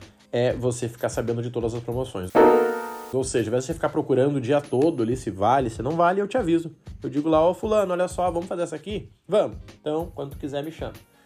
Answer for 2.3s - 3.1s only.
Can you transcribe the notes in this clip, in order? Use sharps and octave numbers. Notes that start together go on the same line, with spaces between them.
A#3 B3 D#4 F#4 A4 A#4